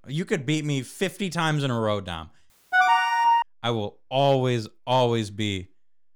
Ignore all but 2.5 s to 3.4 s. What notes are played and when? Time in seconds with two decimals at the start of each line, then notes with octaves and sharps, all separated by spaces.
2.73 F#5
2.81 D6
2.88 A#5